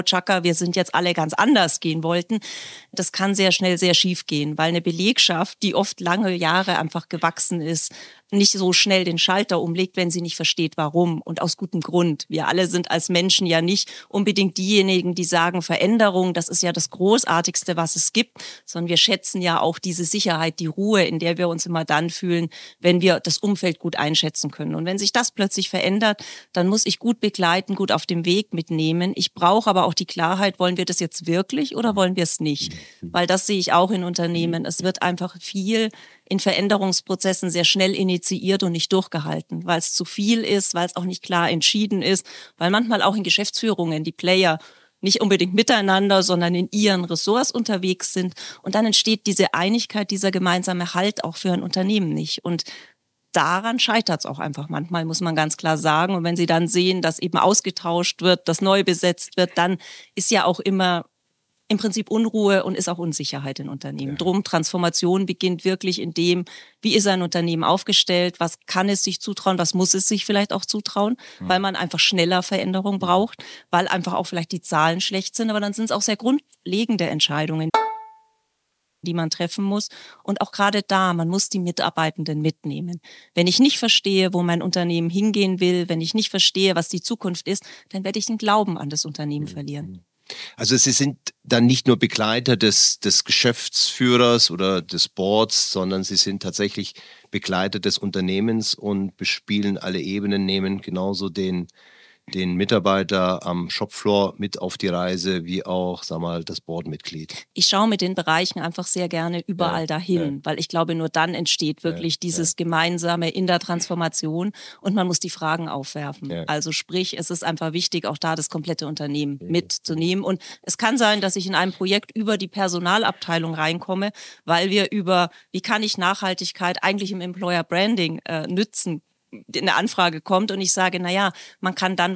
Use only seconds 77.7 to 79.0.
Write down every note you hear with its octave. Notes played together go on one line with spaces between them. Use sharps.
A4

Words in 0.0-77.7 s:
Chaka, wir sind jetzt alle ganz anders gehen wollten. Das kann sehr schnell sehr schief gehen, weil eine Belegschaft, die oft lange Jahre einfach gewachsen ist, nicht so schnell den Schalter umlegt, wenn sie nicht versteht, warum und aus gutem Grund. Wir alle sind als Menschen ja nicht unbedingt diejenigen, die sagen, Veränderung, das ist ja das Großartigste, was es gibt, sondern wir schätzen ja auch diese Sicherheit, die Ruhe, in der wir uns immer dann fühlen, wenn wir das Umfeld gut einschätzen können. Und wenn sich das plötzlich verändert, dann muss ich gut begleiten, gut auf dem Weg mitnehmen. Ich brauche aber auch die Klarheit, wollen wir das jetzt wirklich oder wollen wir es nicht? Weil das sehe ich auch in Unternehmen. Es wird einfach viel in Veränderungsprozessen sehr schnell initiiert und nicht durchgehalten, weil es zu viel ist, weil es auch nicht klar entschieden ist, weil manchmal auch in Geschäftsführungen die Player nicht unbedingt miteinander, sondern in ihren Ressorts unterwegs sind. Und dann entsteht diese Einigkeit, dieser gemeinsame Halt auch für ein Unternehmen nicht. Und daran scheitert es auch einfach manchmal, muss man ganz klar sagen. Und wenn Sie dann sehen, dass eben ausgetauscht wird, dass neu besetzt wird, dann ist ja auch immer im Prinzip Unruhe und ist auch Unsicherheit in Unternehmen. Ja. Drum Transformation beginnt wirklich in dem, wie ist ein Unternehmen aufgestellt, was kann es sich zutrauen, was muss es sich vielleicht auch zutrauen, ja. weil man einfach schneller Veränderung braucht, weil einfach auch vielleicht die Zahlen schlecht sind, aber dann sind es auch sehr grundlegende Entscheidungen,